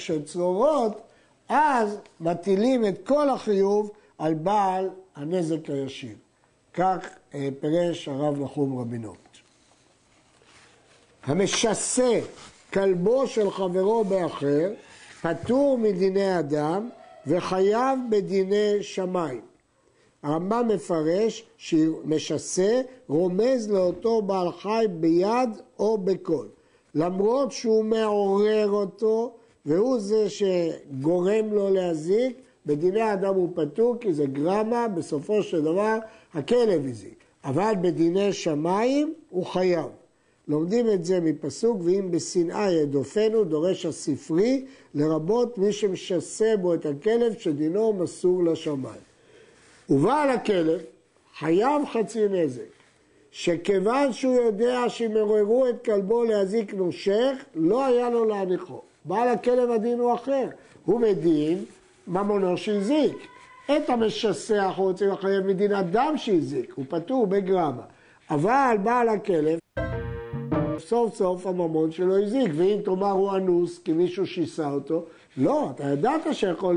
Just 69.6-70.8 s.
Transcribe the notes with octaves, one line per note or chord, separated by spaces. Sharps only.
A#1 F2 B2 D#4 C5 E5 G6
A#2
C#3 A#3
G#1 A#2 D3 E3 D#4 D5